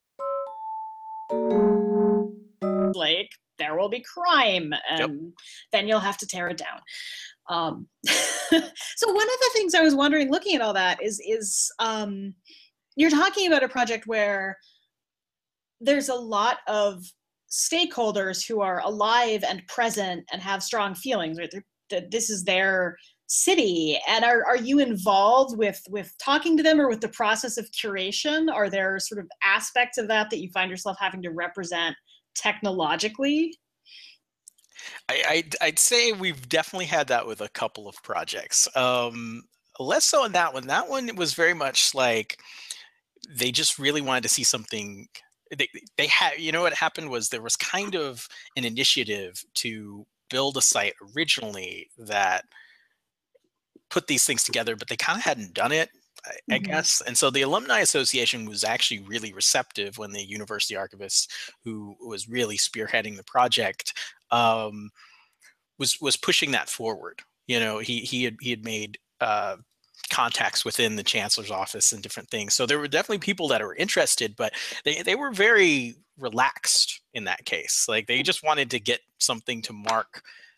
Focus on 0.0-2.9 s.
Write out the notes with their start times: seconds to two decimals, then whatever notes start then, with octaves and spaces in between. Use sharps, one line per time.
0.19 C#5 C6 E6
0.47 A5
1.29 A#3 F#4 A4 D5 A#5
1.50 G3 A3 G#4 F5 A5
2.62 G3 F#4 D5 D#5 D#6 E6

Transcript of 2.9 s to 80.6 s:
like there will be crime and yep. then you'll have to tear it down um, so one of the things i was wondering looking at all that is is um, you're talking about a project where there's a lot of stakeholders who are alive and present and have strong feelings right? That this is their city. And are, are you involved with with talking to them or with the process of curation? Are there sort of aspects of that that you find yourself having to represent technologically I, I'd, I'd say we've definitely had that with a couple of projects um, less so in that one that one was very much like they just really wanted to see something they, they had you know what happened was there was kind of an initiative to build a site originally that put these things together, but they kind of hadn't done it, I, mm-hmm. I, guess. And so the Alumni Association was actually really receptive when the university archivist, who was really spearheading the project, um, was was pushing that forward. You know, he he had he had made uh, contacts within the chancellor's office and different things. So there were definitely people that were interested, but they, they were very relaxed in that case. Like they just wanted to get something to mark